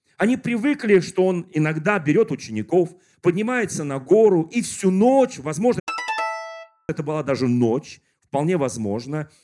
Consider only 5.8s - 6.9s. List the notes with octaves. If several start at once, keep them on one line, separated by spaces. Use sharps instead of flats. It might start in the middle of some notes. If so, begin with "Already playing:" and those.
E6
B5
A5
E5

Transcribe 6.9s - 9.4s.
это была даже ночь, Вполне возможно.